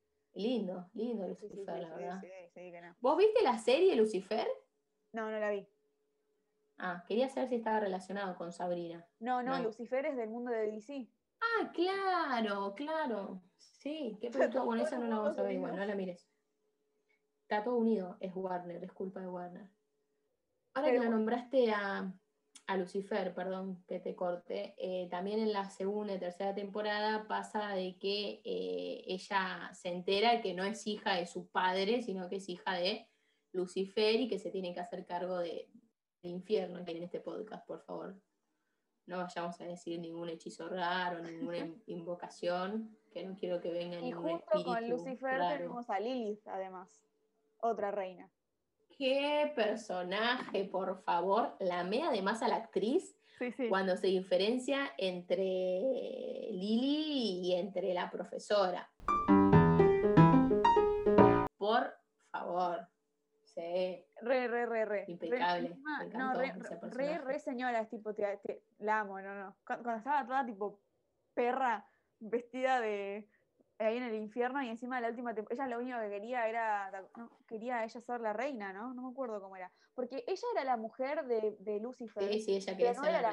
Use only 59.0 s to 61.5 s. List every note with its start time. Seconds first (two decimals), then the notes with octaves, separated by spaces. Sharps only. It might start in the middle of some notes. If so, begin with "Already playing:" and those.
59.08 D6
59.28 G2
59.53 E2
59.79 G4
60.03 G#3
60.17 E3
60.33 C4
60.50 G#3
60.65 A#5
60.76 G#4
61.06 G#3
61.18 A#1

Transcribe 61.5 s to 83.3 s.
Por favor. Sí. Re, re, re, re. Impecable. no, re, re, re, señora, tipo, te, la amo, no, no. Cuando, estaba toda tipo perra, vestida de ahí en el infierno y encima de la última temporada, ella lo único que quería era, quería ella ser la reina, ¿no? No me acuerdo cómo era. Porque ella era la mujer de, de Lucifer, sí, sí, ella pero no era la,